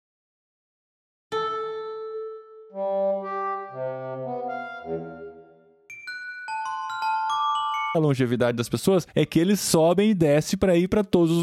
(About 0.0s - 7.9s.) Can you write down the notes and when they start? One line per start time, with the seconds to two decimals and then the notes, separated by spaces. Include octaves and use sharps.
1.32 A4
2.72 G3
3.23 G4
3.71 C3
4.24 B3
4.48 F5
4.81 E2
5.90 D7
6.07 F#6
6.48 A5
6.65 C6
6.90 F6
7.02 A5
7.30 D6
7.55 F#7
7.74 C#7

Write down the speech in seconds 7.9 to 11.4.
a longevidade das pessoas é que eles sobem e descem para ir para todos os